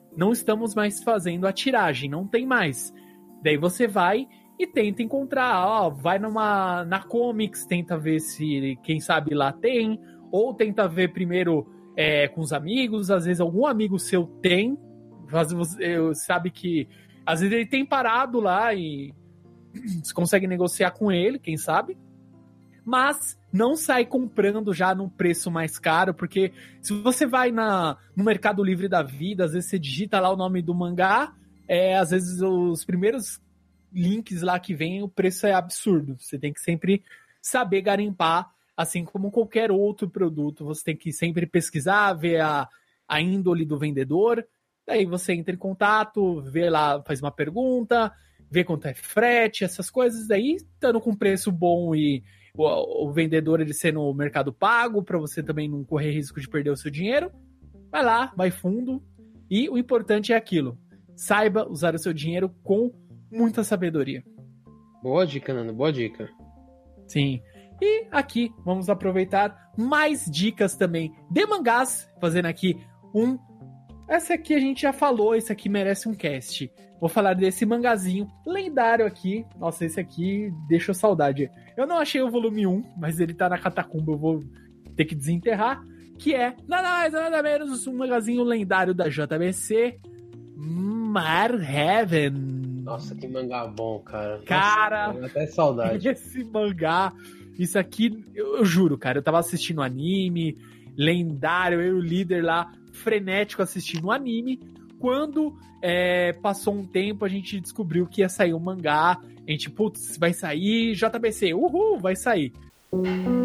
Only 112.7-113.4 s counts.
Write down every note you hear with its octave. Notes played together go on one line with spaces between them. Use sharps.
F#3
B3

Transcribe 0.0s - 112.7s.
não estamos mais fazendo a tiragem, não tem mais. Daí você vai e tenta encontrar, ó, vai numa na Comics, tenta ver se quem sabe lá tem, ou tenta ver primeiro é, com os amigos, às vezes algum amigo seu tem, você sabe que às vezes ele tem parado lá e você consegue negociar com ele, quem sabe. Mas não sai comprando já num preço mais caro, porque se você vai na, no Mercado Livre da vida, às vezes você digita lá o nome do mangá, é, às vezes os primeiros links lá que vem, o preço é absurdo. Você tem que sempre saber garimpar, assim como qualquer outro produto. Você tem que sempre pesquisar, ver a, a índole do vendedor, Daí você entra em contato, vê lá, faz uma pergunta, vê quanto é frete, essas coisas. Daí, estando com preço bom e o, o vendedor ele ser no mercado pago, para você também não correr risco de perder o seu dinheiro, vai lá, vai fundo. E o importante é aquilo: saiba usar o seu dinheiro com muita sabedoria. Boa dica, Nando, boa dica. Sim. E aqui vamos aproveitar mais dicas também de mangás, fazendo aqui um essa aqui a gente já falou, esse aqui merece um cast. Vou falar desse mangazinho lendário aqui. Nossa, esse aqui deixou saudade. Eu não achei o volume 1, mas ele tá na catacumba, eu vou ter que desenterrar. Que é nada mais, nada menos um mangazinho lendário da JBC, Mar Heaven. Nossa, que mangá bom, cara. Cara, Nossa, até saudade. Esse mangá, isso aqui, eu, eu juro, cara, eu tava assistindo anime, lendário, eu e o líder lá frenético assistindo o anime. Quando é, passou um tempo, a gente descobriu que ia sair um mangá. A gente, putz, vai sair JBC, uhul, vai sair.